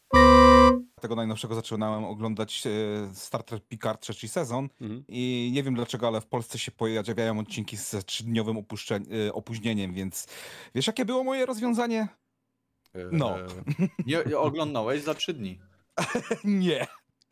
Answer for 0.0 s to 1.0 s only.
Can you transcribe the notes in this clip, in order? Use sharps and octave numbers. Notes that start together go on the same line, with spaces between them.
D2 B3 C5 B5 D6 A#6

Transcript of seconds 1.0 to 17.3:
tego najnowszego zaczynałem oglądać e, Star Trek Picard trzeci sezon Mhm. i nie wiem dlaczego, ale w Polsce się pojawiają odcinki z trzydniowym e, opóźnieniem, więc wiesz jakie było moje rozwiązanie? No. Eee, Nie, oglądałeś za trzy dni. nie.